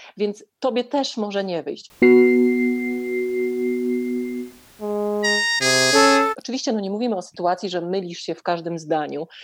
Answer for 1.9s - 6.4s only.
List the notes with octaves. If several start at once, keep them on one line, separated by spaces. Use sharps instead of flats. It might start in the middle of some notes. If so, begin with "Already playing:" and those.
B3 F#4 C7
G#3
A#5
C3 G#4
C#4 A4